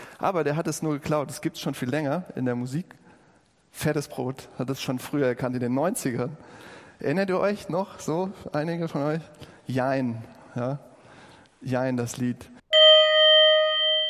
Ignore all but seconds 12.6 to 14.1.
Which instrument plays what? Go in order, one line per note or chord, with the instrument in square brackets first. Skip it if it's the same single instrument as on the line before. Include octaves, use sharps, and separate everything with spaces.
[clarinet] D#5 [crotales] B6 G7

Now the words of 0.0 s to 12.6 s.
Aber der hat es nur geklaut. Es gibt es schon viel länger in der Musik fettes Brot, hat es schon früher erkannt in den 90ern. Erinnert ihr euch noch, so einige von euch? Jein, ja. Jein, das Lied.